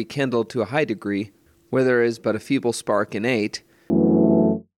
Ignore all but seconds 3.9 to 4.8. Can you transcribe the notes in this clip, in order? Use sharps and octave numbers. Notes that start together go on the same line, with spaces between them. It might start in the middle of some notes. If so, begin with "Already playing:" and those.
Already playing: G1 F#2 E3 A3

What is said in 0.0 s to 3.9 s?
kindled to a high degree, where there is but a feeble spark innate,